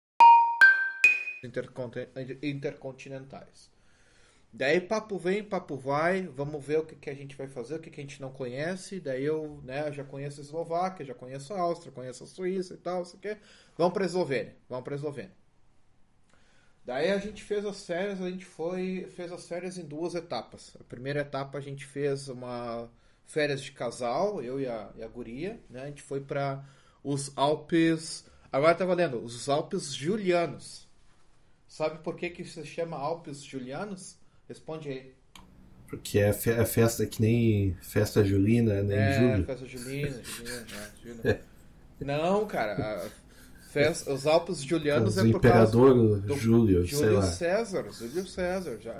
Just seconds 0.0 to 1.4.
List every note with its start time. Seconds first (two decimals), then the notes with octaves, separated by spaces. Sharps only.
0.20 A#5
0.61 G6
1.04 D#7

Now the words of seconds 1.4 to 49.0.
intercontin- intercontinentais. Daí papo vem, papo vai, vamos ver o que, que a gente vai fazer, o que, que a gente não conhece. Daí eu né, já conheço a Eslováquia, já conheço a Áustria, conheço a Suíça e tal, isso aqui. Vamos pra Eslovênia, vamos pra Eslovênia. Daí a gente fez as férias, a gente foi, fez as férias em duas etapas. A primeira etapa a gente fez uma férias de casal, eu e a, e a guria, né? A gente foi para os Alpes, agora tá valendo, os Alpes Julianos. Sabe por que que se chama Alpes Julianos? Responde aí. Porque é, fe- é festa que nem festa julina, né? É, julho. festa julina, julina, é, julina. Não, cara, os Alpes Julianos o é por causa imperador do Júlio, sei Júlio. César, Júlio César, já